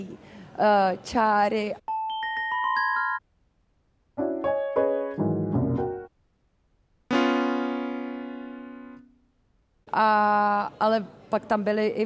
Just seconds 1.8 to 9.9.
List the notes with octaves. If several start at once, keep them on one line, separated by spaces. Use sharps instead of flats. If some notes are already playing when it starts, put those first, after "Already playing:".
A5
G7
A#6
A#6
B5
C6
G#6
F6
C#4 D4 E4 F#4
C#5 D#5 G#5
C#4 G#4 B4 C#5 D#5
G#2 D#3 E3 F#3
E1 C2 F#2 A#2
F#4 A#4 G5
B3 C#4 F4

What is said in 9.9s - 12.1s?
a, ale pak tam byly i